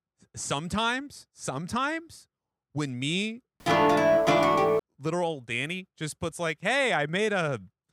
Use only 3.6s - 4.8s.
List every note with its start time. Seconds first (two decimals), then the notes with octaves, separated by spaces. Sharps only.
3.66 G#2 E3 A3 D4 F4
3.89 F4
3.97 E4
4.27 G#2 E3 A3 D4 F4
4.43 F#4
4.57 G4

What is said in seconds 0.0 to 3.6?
sometimes, sometimes when me,